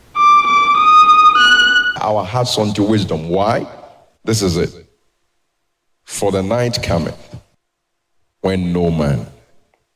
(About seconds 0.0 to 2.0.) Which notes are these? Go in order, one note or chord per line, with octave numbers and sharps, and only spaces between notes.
D6
D6
D#6
F#6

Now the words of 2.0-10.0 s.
our hearts unto wisdom. Why? This is it. For the night cometh when no man